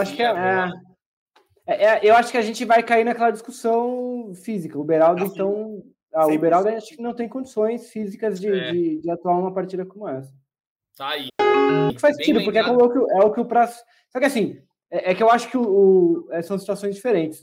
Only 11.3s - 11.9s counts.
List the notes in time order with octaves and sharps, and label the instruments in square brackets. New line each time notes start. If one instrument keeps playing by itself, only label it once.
[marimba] F#4 [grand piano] G#4
[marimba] C#4
D#3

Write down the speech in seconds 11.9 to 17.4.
O que faz sentido, porque é, o que, é o que o prazo. Só que assim, é, é que eu acho que o, o, é, são situações diferentes,